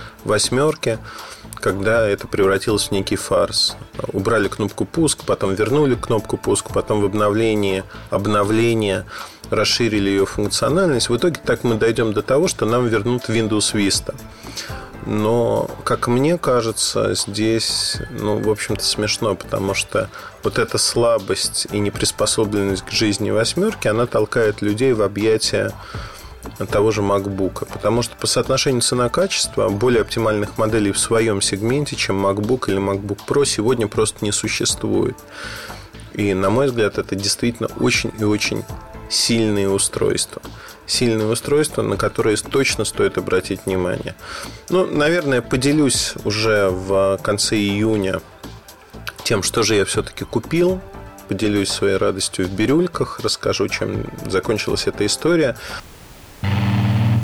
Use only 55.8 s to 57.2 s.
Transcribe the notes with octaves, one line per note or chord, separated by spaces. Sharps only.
G2 A#2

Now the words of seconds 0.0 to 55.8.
восьмерки, когда это превратилось в некий фарс. Убрали кнопку пуск, потом вернули кнопку пуск, потом в обновлении обновления расширили ее функциональность. В итоге так мы дойдем до того, что нам вернут Windows Vista. Но, как мне кажется, здесь, ну, в общем-то, смешно, потому что вот эта слабость и неприспособленность к жизни восьмерки, она толкает людей в объятия того же MacBook. Потому что по соотношению цена-качество более оптимальных моделей в своем сегменте, чем MacBook или MacBook Pro, сегодня просто не существует. И, на мой взгляд, это действительно очень и очень сильные устройства. Сильные устройства, на которые точно стоит обратить внимание. Ну, наверное, поделюсь уже в конце июня тем, что же я все-таки купил поделюсь своей радостью в бирюльках, расскажу, чем закончилась эта история.